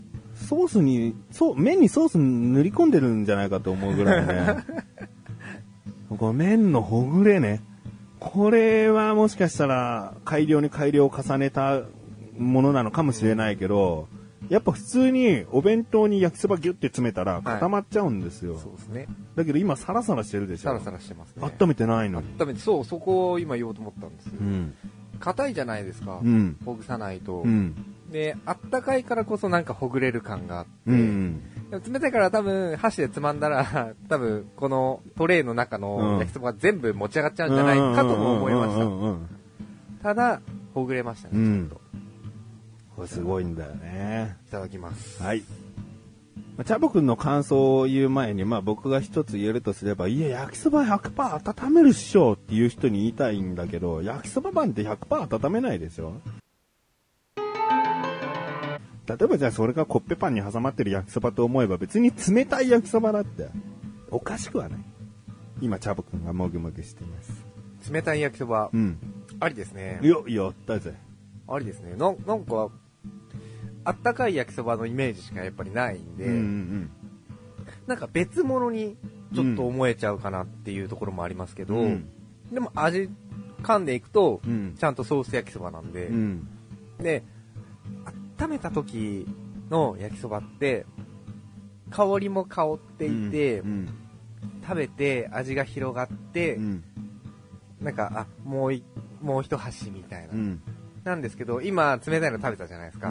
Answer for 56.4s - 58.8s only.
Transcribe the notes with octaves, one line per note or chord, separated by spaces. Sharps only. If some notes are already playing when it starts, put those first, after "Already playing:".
G#4
A4
C4
E3
C5
D3
E3
D3
D3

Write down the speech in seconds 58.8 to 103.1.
例えばじゃあそれがコッペパンに挟まってる焼きそばと思えば別に冷たい焼きそばだって、おかしくはない。今、チャボくんがもぐもぐしてます。冷たい焼きそば、うん。ありですね。よ、やったぜ。ありですね。ななんか、あったかい焼きそばのイメージしかやっぱりないんで、うんうんなんか別物にちょっと思えちゃうかなっていうところもありますけど、うんでも味噛んでいくと、うんちゃんとソース焼きそばなんで、うん。で、温めた時の焼きそばって、香りも香っていて、うん。食べて味が広がって、うん。なんか、あ、もうい、もう一箸みたいな。うん。なんですけど、今冷たいの食べたじゃないですか。